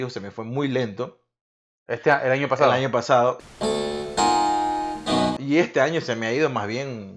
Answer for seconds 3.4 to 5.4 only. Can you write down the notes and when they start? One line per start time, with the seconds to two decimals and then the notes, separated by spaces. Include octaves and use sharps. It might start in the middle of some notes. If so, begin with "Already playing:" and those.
3.61 D2 A4
4.18 D#4 F4 A#4 F#5 G#5
5.06 F#2 B2 D#3 B3